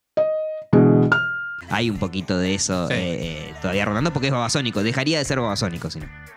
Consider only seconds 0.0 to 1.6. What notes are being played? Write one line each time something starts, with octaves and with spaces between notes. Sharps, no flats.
D#5
B2 D3 E3 G#3
F6